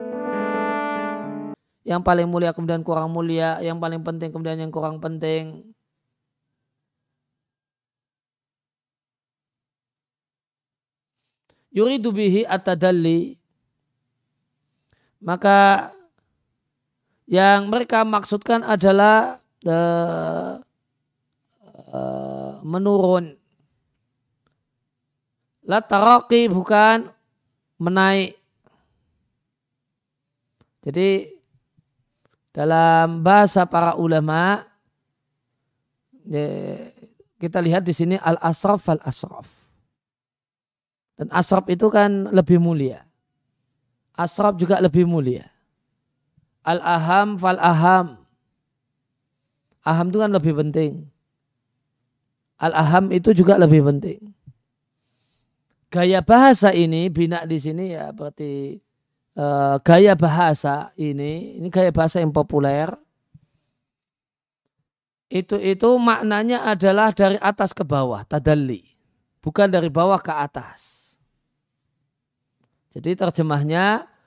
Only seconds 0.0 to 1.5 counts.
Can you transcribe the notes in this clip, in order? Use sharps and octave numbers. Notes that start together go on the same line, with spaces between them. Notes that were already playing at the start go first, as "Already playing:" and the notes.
Already playing: A3 B3
B3 D4
B3
G#3
A3
A3
A3
G#3
D3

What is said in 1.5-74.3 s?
yang paling mulia kemudian kurang mulia, yang paling penting kemudian yang kurang penting. Yuridu bihi atadalli maka yang mereka maksudkan adalah uh, uh, menurun. La taraqi bukan menaik. Jadi dalam bahasa para ulama kita lihat di sini al asraf al asraf. Dan asraf itu kan lebih mulia. Asraf juga lebih mulia. Al aham fal aham. Aham itu kan lebih penting. Al aham itu juga lebih penting gaya bahasa ini bina di sini ya berarti uh, gaya bahasa ini ini gaya bahasa yang populer. Itu itu maknanya adalah dari atas ke bawah tadalli. Bukan dari bawah ke atas. Jadi terjemahnya